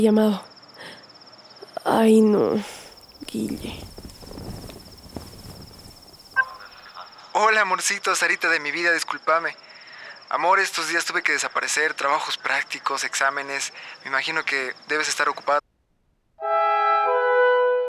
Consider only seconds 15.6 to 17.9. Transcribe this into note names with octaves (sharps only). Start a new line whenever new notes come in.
G#4 E5 G5
B4